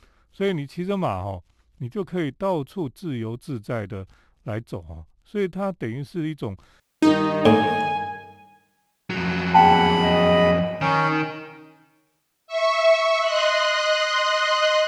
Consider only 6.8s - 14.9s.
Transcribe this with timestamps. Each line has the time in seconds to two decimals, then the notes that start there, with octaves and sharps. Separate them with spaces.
7.02 G2 D#3 D#4
7.46 A2 G#5
9.10 F2 F#3
9.54 E2 A#3 C#4 F#5 G5 A5 B5
10.03 D#5
10.81 D#3 C#4 D#4
12.47 E5 C#6
13.20 D#5 C6 F#6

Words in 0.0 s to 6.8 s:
所以你骑着马哈，你就可以到处自由自在的来走哦。所以它等于是一种